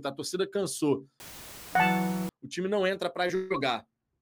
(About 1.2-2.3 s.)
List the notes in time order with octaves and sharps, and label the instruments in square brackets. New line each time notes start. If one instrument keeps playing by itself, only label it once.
[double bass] E3 F#3 [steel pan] F#5 A5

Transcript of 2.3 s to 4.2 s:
O time não entra para jogar